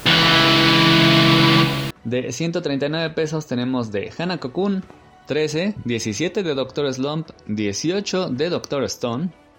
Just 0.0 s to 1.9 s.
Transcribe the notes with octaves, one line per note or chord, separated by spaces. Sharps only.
C#2 E3